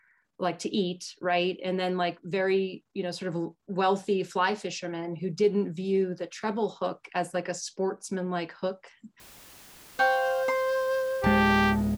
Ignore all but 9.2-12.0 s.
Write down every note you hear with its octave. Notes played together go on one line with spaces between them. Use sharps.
C5 F5 G5 C#6
C6
D1 G#3 G4 A5